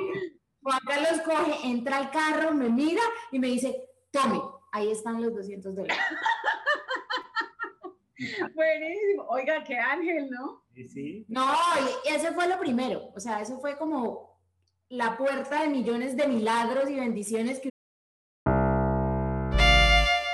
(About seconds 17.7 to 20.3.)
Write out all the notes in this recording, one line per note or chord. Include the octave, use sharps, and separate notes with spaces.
C2
G#1 D5 F5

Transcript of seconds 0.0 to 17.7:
Juan Carlos coge, entra al carro, me mira y me dice, tome, ahí están los 200 dólares. Buenísimo. Oiga, qué ángel, ¿no? Sí. No, y eso fue lo primero. O sea, eso fue como la puerta de millones de milagros y bendiciones que